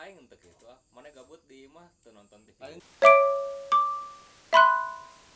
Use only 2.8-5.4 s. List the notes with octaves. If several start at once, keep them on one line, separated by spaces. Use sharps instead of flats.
C#5 E5 D6 D7
D6
E5 B5 C6 F#6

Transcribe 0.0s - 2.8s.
aing entek gitu ah mana gabut di mah tuh nonton TV anjing